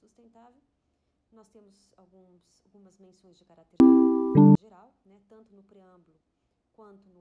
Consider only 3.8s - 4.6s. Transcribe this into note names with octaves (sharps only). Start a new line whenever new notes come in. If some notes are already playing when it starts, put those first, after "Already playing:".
Already playing: C4 E4 G4
D3 G3 D4